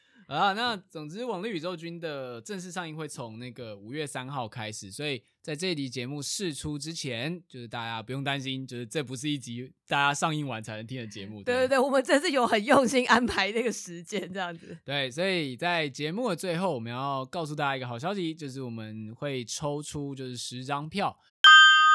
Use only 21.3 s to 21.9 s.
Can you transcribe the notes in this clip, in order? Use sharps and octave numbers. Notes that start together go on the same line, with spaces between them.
D#6 G6 G7